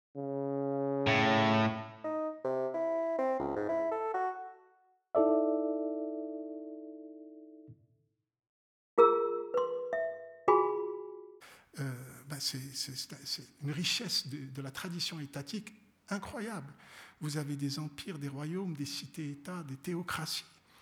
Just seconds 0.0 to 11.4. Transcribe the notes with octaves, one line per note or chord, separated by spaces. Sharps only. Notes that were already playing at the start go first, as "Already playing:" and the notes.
C#3
A2
D#4
C3
E4
C4
C#2
G#2
E4
A4
F#4
D#4 E4 A4 D5 E5
F4 G#4 A#4 A#5 E6
B4 C6
E5
F4 F#4 G#4 G#5 B5 C6